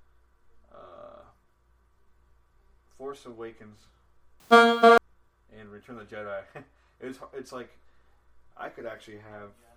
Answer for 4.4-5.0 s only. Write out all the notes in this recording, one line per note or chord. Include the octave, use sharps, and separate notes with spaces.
A#3
A#3